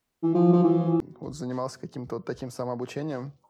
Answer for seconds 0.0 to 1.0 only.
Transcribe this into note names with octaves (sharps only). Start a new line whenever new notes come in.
E3
F3
F3
E3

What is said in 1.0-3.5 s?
вот занимался каким-то вот таким самообучением.